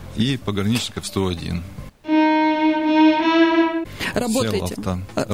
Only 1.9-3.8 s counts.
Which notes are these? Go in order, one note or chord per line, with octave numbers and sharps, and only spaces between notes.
D#4
D#4
E4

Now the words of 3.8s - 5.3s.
Работаете? А, а.